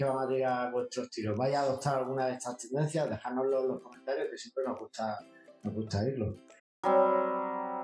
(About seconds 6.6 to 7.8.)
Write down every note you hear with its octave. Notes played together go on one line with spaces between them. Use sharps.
F#3 G3 C4